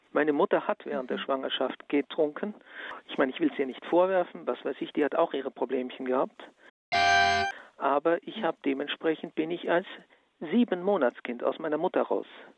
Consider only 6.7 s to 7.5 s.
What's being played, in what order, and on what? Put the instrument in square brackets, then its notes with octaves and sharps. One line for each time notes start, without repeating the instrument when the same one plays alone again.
[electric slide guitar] G4 F5 [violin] G5 G6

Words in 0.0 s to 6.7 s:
Meine Mutter hat während der Schwangerschaft getrunken. Ich meine, ich will es ihr nicht vorwerfen, was weiß ich, die hat auch ihre Problemchen gehabt.